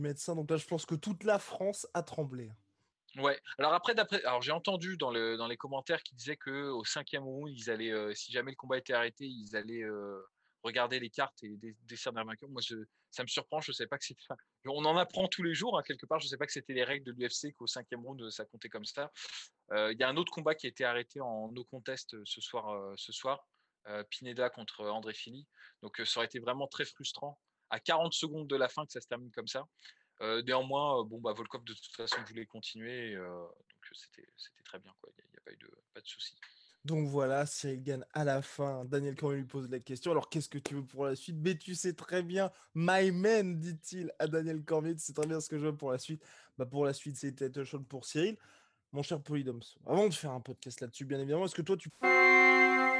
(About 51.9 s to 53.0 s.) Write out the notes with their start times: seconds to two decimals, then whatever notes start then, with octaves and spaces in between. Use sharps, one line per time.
52.04 C4 F#4 C7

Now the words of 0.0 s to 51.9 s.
médecin. Donc là, je pense que toute la France a tremblé. Ouais. Alors après, d'après, alors j'ai entendu dans, le, dans les commentaires qui disaient que au cinquième round, ils allaient, euh, si jamais le combat était arrêté, ils allaient euh, regarder les cartes et décerner un vainqueur. Moi, je, ça me surprend. Je sais pas que c'était. On en apprend tous les jours, hein, quelque part. Je sais pas que c'était les règles de l'UFC qu'au cinquième round, ça comptait comme ça. Il y a un autre combat qui a été arrêté en no contest ce soir. ce soir. Pineda contre André Fili. Donc, ça aurait été vraiment très frustrant à 40 secondes de la fin que ça se termine comme ça. Euh, néanmoins, euh, bon, bah, Volkov de toute façon voulait continuer, euh, donc c'était très bien. Il n'y a, pas eu de, pas de souci. Donc voilà, Cyril gagne à la fin. Daniel quand lui pose la question. Alors qu'est-ce que tu veux pour la suite? Mais tu sais très bien, my man, dit-il à Daniel Cormier. C'est très bien ce que je veux pour la suite. Bah pour la suite, c'est title pour Cyril. Mon cher Polydoms, avant de faire un podcast là-dessus, bien évidemment, est-ce que toi tu